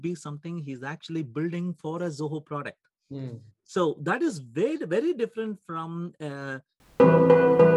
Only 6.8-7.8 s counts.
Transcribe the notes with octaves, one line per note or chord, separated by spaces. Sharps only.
E3 G3 C4 B4
B4
E3 G3 B4